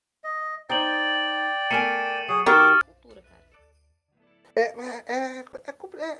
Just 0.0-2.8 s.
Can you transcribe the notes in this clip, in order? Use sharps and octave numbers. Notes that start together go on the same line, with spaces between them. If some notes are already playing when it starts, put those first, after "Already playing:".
D#5
D#4 C5 D5 G5 A6 F#7
A3 A#4 G#5 C#7 D#7 E7
F#3 G#4
D#3 F#4 G4 D6 D#6 F6 A6